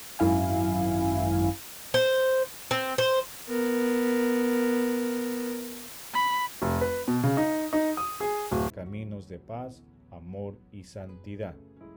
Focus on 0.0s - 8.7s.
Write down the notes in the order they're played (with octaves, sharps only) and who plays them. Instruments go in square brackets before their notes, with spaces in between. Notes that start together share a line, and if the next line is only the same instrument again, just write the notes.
[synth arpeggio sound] G#1 F#2 E4 F5 G#5
[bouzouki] C5
C4
C5
[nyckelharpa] B3 A#4
[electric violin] B5
[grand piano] F1
B4
B2
C#3
D#4
D#4
D#6
G#4
D1